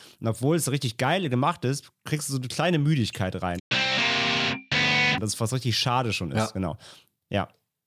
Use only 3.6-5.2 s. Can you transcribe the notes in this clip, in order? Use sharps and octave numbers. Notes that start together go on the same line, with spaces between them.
C2 C4
C3 A#3
D2 B3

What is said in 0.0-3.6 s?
Und obwohl es richtig geil gemacht ist, kriegst du so eine kleine Müdigkeit rein.